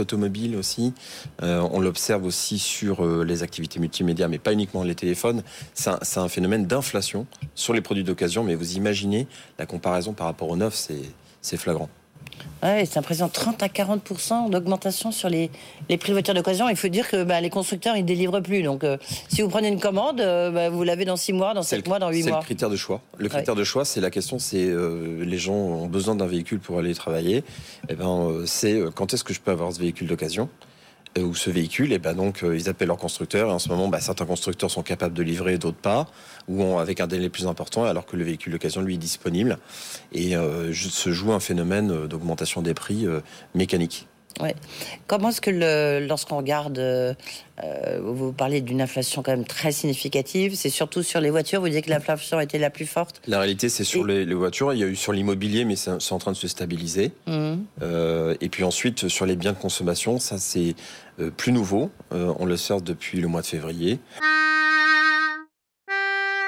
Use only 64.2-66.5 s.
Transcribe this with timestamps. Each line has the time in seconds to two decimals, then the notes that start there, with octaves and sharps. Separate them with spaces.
64.22 D#4
65.89 G4